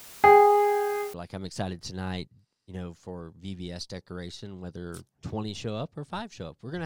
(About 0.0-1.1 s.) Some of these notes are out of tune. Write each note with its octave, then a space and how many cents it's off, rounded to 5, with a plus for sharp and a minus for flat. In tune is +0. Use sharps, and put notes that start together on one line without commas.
G#4 -15 G5 +0